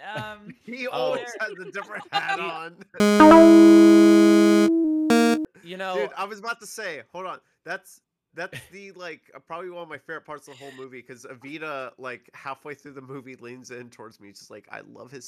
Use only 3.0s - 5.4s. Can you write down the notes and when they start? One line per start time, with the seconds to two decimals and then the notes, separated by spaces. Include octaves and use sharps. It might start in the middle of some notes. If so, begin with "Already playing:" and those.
Already playing: G#3
3.20 D#4
3.31 E4
4.84 D#4
5.10 A#3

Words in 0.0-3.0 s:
Um, he Oh. always has a different hat on.